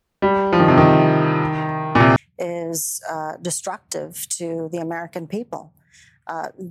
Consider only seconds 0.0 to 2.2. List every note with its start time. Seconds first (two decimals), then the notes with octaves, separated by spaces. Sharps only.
0.22 G3
0.53 F3
0.60 D#3
0.68 C3
0.78 D#3
1.95 A#2
2.00 C3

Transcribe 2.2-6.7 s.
is uh, destructive to the American people. Uh,